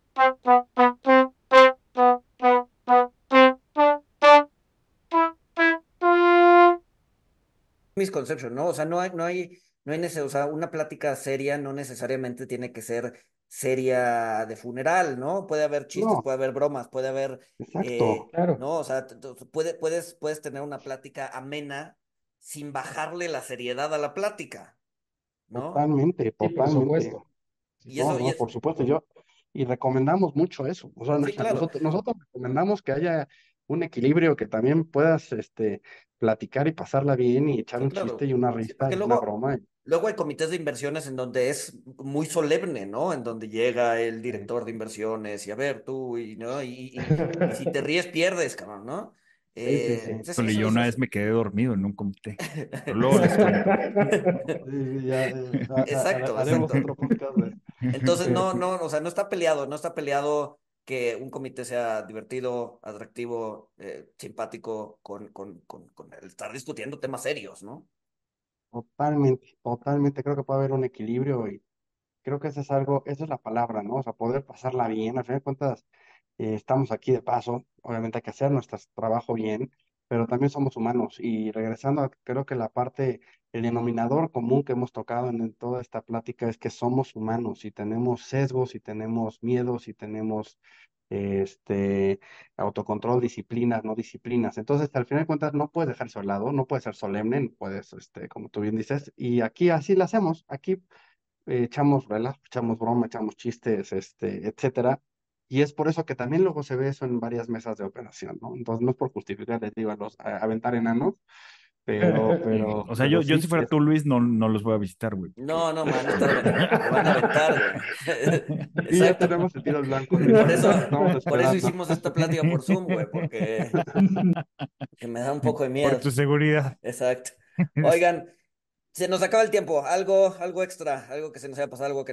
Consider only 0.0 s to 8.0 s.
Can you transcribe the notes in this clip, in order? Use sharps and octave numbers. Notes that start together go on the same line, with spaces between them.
C4
B3
B3
C4
C4
B3
B3
B3
C4
D4
D4
E4
E4
F4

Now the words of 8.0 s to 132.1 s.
misconception, ¿no? O sea, no hay, no hay, no hay o sea, una plática seria no necesariamente tiene que ser seria de funeral, ¿no? Puede haber chistes, no, puede haber bromas, puede haber, exacto, eh, Claro, ¿no? O sea, puede, puedes, puedes tener una plática amena sin bajarle la seriedad a la plática, ¿no? totalmente, sí, por totalmente. supuesto. Sí, Y sí, No, eso, y es, por supuesto, yo, y recomendamos mucho eso. O sea, sí, claro, nosotros, nosotros recomendamos que haya un equilibrio, que también puedas, este, platicar y pasarla bien y echar sí, un chiste y una risa y una luego, broma. luego hay comités de inversiones en donde es muy solemne, ¿no? En donde llega el director de inversiones y a ver tú, y, ¿no? Y, y, y si te ríes, pierdes, cabrón, ¿no? Sí, sí, Eh, sí. Híjole, eso, yo eso una vez me quedé dormido en un comité. Luego les cuento. ya, eh, Exacto, haremos exacto. otro podcast de, Entonces, no, no, o sea, no está peleado, no está peleado que un comité sea divertido, atractivo, eh, simpático, con, con, con, el estar discutiendo temas serios, ¿no? totalmente, totalmente. Creo que puede haber un equilibrio y creo que eso es algo, esa es la palabra, ¿no? O sea, poder pasarla bien. Al final de cuentas, eh, estamos aquí de paso. Obviamente hay que hacer nuestro trabajo bien, pero también somos humanos. Y regresando, a- creo que la parte, el denominador común que hemos tocado en, en toda esta plática es que somos humanos y tenemos sesgos y tenemos miedos y tenemos este autocontrol, disciplinas, no disciplinas. Entonces, al final de cuentas, no puedes dejarse a un lado, no puedes ser solemne, no puedes, este, como tú bien dices, y aquí así lo hacemos. Aquí eh, echamos relajo, echamos broma, echamos chistes, este, etcétera. Y es por eso que también luego se ve eso en varias mesas de operación, ¿no? Entonces no es por justificar, les digo, a los a- aventar enanos, pero, pero, O sea, yo, pero yo sí, si fuera tú, Luis, no, no los voy a visitar, güey. No, no, man, estar aven- te van a aventar, güey. Y ya tenemos el tiro al blanco, Por eso, por eso hicimos esta plática por Zoom, güey, porque que me da un poco de Por tu miedo. seguridad. Exacto. Oigan, se nos acaba el tiempo. Algo, algo extra, algo que se nos haya pasado, algo que